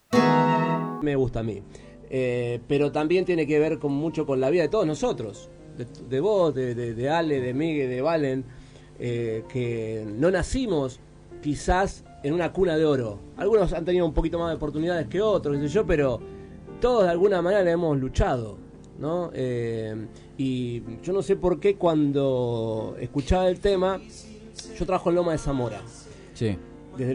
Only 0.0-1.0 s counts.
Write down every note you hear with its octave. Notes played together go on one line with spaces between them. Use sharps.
D#3 E3 G#3 B3 F#4 G#4 E5 A#5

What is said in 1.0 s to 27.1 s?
me gusta a mí. Eh, pero también tiene que ver con mucho con la vida de todos nosotros. De, de vos, de, de- de Ale, de Miguel, de Valen, eh, que no nacimos quizás en una cuna de oro. Algunos han tenido un poquito más de oportunidades que otros, qué sé yo, pero todos de alguna manera hemos luchado, ¿no? Eh, y yo no sé por qué cuando escuchaba el tema, yo trabajo en Loma de Zamora, Sí. desde